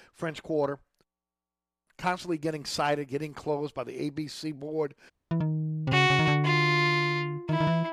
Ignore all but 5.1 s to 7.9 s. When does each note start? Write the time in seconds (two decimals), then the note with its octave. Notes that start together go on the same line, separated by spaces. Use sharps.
5.31 E3
5.41 D#3
5.87 C3
5.92 C#3 F#4
6.10 C#3
6.19 D#3
6.28 D3
6.44 F4
7.49 D#3 E4
7.60 D#3
7.67 E3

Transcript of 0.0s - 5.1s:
French Quarter, constantly getting cited, getting closed by the ABC board,